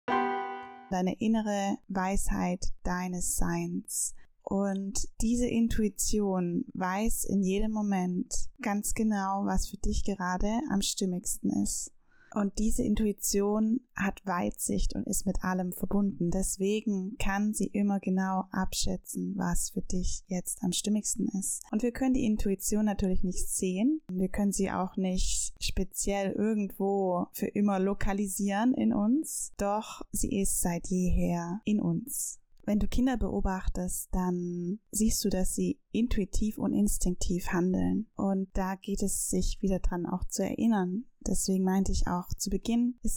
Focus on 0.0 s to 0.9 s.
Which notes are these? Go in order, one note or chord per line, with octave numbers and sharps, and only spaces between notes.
B3 G4 C6